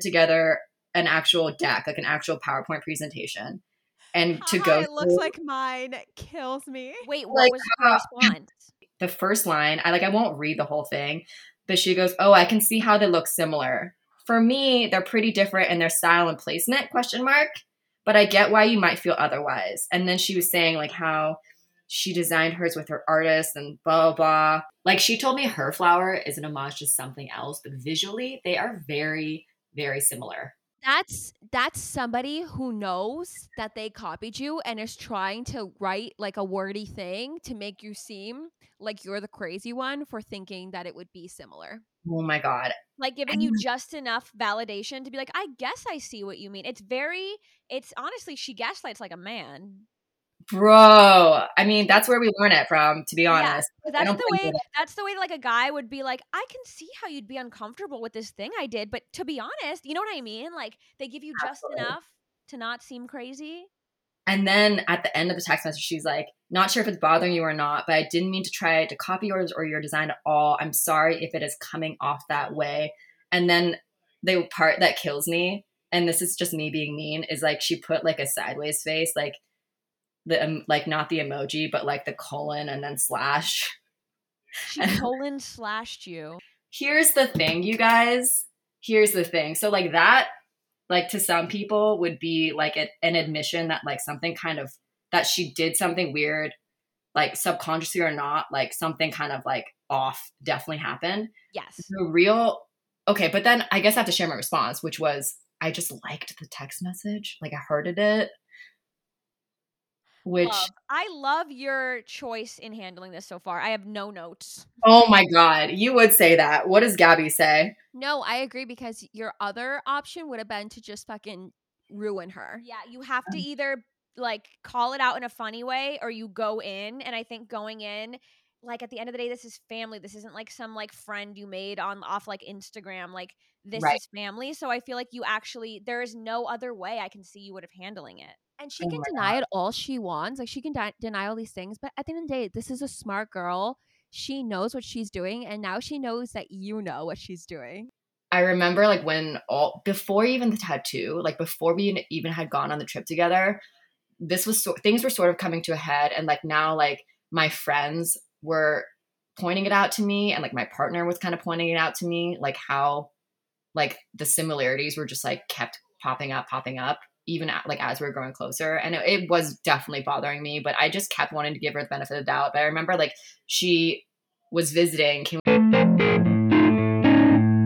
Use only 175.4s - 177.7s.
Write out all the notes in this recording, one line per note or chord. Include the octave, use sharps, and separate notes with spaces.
A3 A4 B4
F3 A#4 C5
A2 G#4 A#4
A2
A3 D#4 F4
A2
A2 C#4 D#4
A2